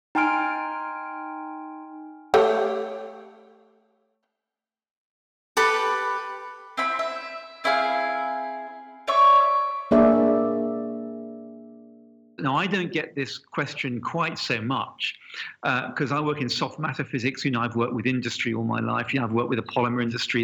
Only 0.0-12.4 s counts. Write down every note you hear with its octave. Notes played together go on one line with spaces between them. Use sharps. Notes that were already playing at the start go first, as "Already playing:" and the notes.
D#4 G5 G#5 C6 F6 D7
A3 G4 C#5
G4 A4 B4 B5
C4 E4 B5
E5
C4 E4 G#4 F5
C#5 D5 E5 C#6
A#3 D4 G#4 A#4 D5 E5